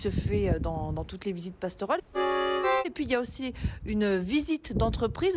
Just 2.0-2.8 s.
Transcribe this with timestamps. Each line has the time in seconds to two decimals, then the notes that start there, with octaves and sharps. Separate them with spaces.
2.15 C#4 F#4 G#4 D5
2.63 G4 C5 E6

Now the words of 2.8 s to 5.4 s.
Et puis il y a aussi une visite d'entreprise.